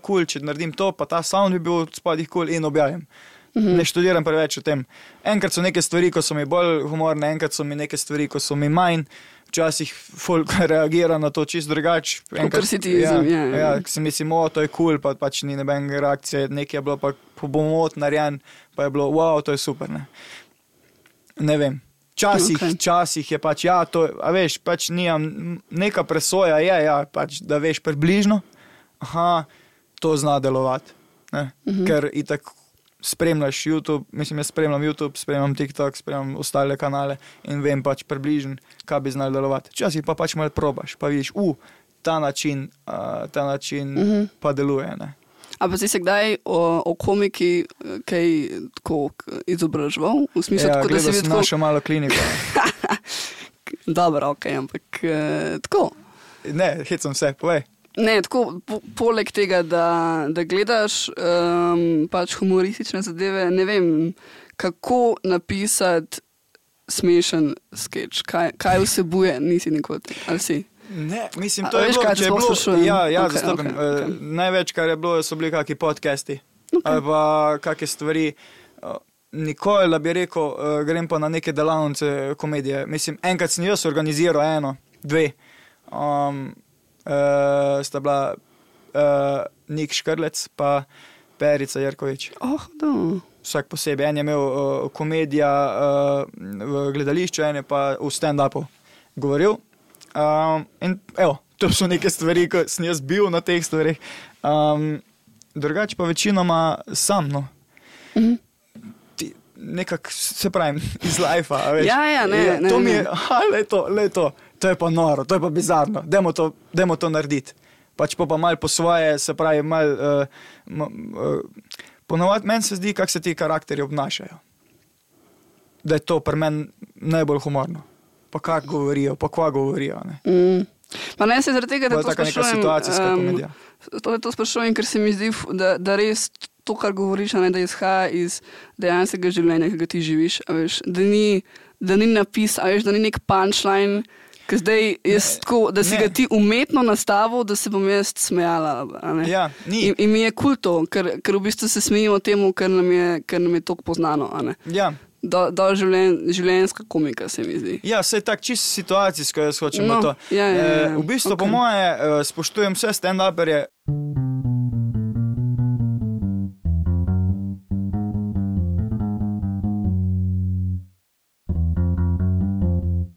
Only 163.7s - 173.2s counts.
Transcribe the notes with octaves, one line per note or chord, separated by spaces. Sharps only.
D3
C3
B2
A#2
A2
A#2
B2
B2
A#2
A2
G2
E2
F2
F#2
G2
G2
G#2
G#2
G2
F2
A2
A2
G#2
G#2
G2
G#2
F#2
F2
E2
F2
F2
F#2
G2
F2
F2